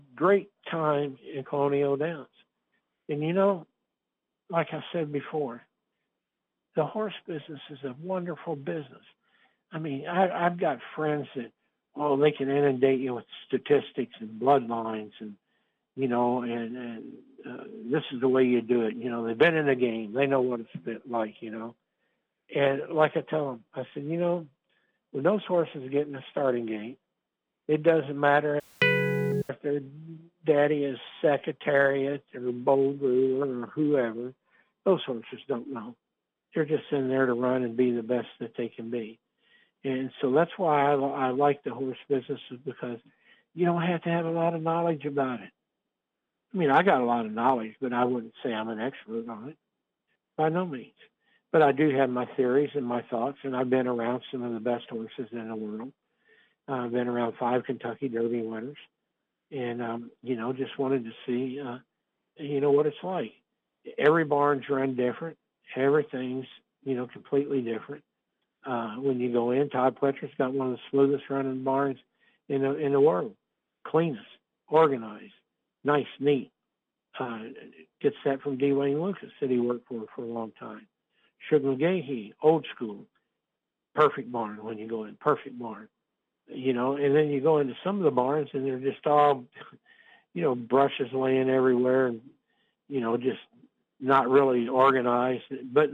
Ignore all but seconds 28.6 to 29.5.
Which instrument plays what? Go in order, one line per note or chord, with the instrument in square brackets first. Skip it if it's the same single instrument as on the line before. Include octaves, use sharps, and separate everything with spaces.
[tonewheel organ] C#3 F#3 G#4 [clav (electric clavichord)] B4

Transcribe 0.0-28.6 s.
great time in Colonial Downs. And you know, like I said before, the horse business is a wonderful business. I mean, I, I've got friends that oh, they can inundate you with statistics and bloodlines and, you know, and, and uh, this is the way you do it. You know, they've been in the game. They know what it's like, you know. And like I tell them, I said, you know, when those horses get in the starting gate, it doesn't matter